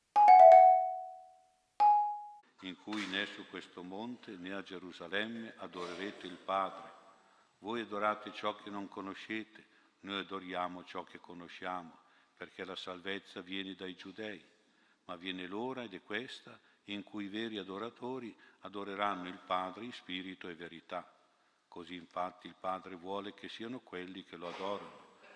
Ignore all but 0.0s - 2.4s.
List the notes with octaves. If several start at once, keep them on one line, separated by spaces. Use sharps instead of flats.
G#5
F#5
E5
F#5
G#5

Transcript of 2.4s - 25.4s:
in cui né su questo monte né a Gerusalemme adorerete il Padre. Voi adorate ciò che non conoscete, noi adoriamo ciò che conosciamo, perché la salvezza viene dai giudei. Ma viene l'ora, ed è questa, in cui i veri adoratori adoreranno il Padre in spirito e verità. Così infatti il Padre vuole che siano quelli che lo adorano.